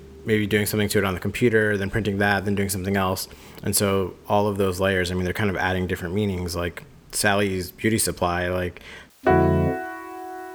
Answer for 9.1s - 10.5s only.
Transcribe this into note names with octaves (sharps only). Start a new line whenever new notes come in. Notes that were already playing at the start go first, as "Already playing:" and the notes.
F2 D3 F3 G#3 E4 F#4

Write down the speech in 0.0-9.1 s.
maybe doing something to it on the computer, then printing that, then doing something else. And so all of those layers, I mean, they're kind of adding different meanings, like Sally's beauty supply, like